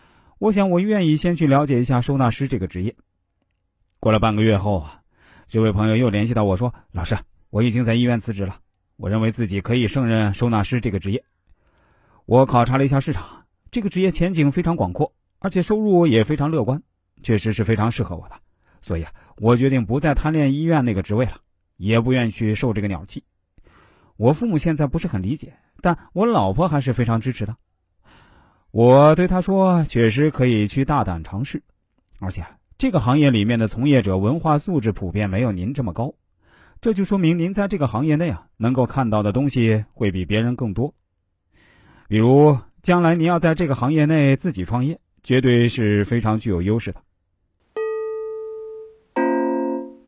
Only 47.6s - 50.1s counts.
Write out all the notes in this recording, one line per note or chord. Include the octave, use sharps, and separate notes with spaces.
A4
A#3 C#4 F4 C5 A#5